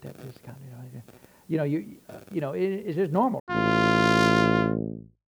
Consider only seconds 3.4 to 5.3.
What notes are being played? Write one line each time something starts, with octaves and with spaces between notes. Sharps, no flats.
A1 F4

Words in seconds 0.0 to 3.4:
that discount. You know, you know, you, uh, you know, it, it's just normal,